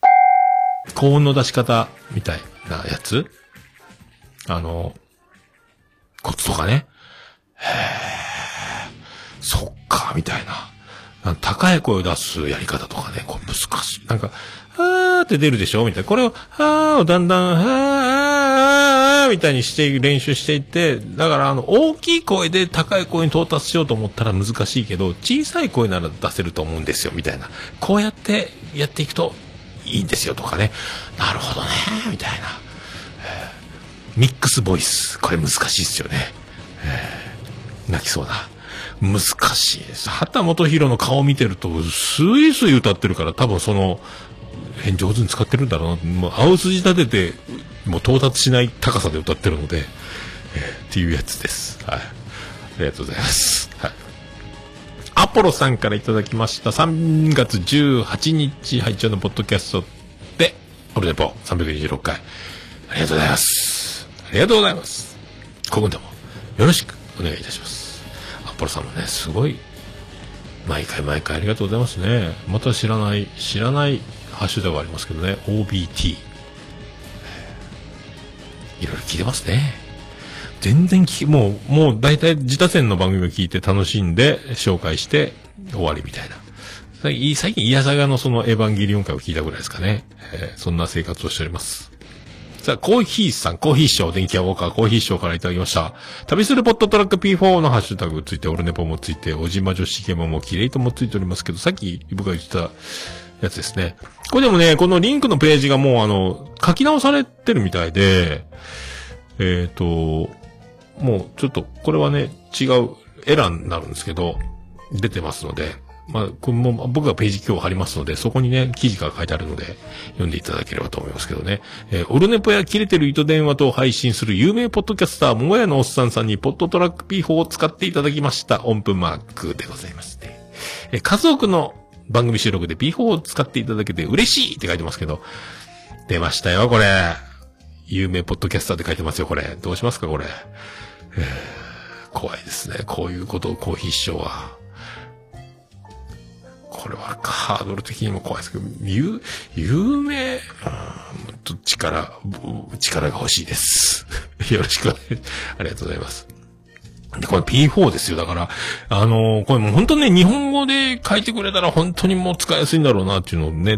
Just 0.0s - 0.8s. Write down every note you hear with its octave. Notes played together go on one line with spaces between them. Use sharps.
F#5 G5 C7